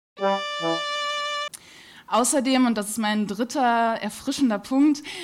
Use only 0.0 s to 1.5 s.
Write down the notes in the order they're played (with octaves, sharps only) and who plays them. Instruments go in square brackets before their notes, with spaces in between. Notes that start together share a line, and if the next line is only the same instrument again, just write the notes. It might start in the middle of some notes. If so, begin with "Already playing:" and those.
[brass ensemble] G3 [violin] D5
[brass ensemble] E3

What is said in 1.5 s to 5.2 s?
Außerdem, und das ist mein dritter erfrischender Punkt,